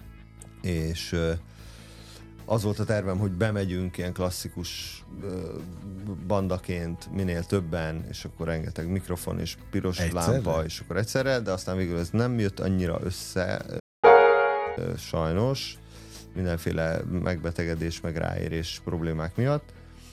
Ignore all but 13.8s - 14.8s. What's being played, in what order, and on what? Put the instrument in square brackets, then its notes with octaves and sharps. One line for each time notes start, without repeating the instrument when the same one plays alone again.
[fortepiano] G#4 A#4 C#5 F5 F#5 A#5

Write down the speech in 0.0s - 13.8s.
és az volt a tervem, hogy bemegyünk ilyen klasszikus bandaként minél többen, és akkor rengeteg mikrofon és piros egyszerre? lámpa, és akkor egyszerre, de aztán végül ez nem jött annyira össze,